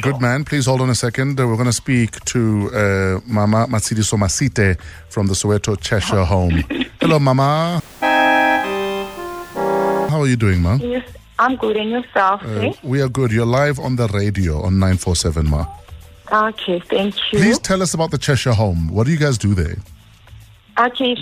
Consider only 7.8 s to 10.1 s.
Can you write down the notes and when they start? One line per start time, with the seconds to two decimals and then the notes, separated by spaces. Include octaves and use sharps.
8.02 C4 D#4 E5 G5 G#5
8.63 G3 A5 C6 D#6
9.17 F4
9.55 E3 G3 A#3 C#4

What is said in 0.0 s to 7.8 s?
good man. Please hold on a second. Uh, we're going to speak to uh, Mama Matsidi Somasite from the Soweto Cheshire home. Hello, Mama.